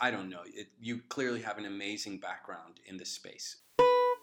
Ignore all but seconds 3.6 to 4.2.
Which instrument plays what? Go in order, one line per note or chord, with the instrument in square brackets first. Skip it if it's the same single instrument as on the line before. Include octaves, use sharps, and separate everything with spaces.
[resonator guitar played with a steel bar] B4